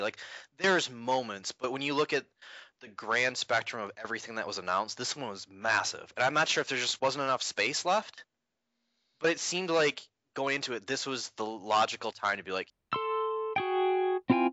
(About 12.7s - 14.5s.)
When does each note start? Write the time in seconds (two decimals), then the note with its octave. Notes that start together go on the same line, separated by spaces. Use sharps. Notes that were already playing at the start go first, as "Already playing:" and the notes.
12.93 A4 C6 E6
13.56 F#4 G#4 G5
14.30 C4 E4 F4 G5 G#5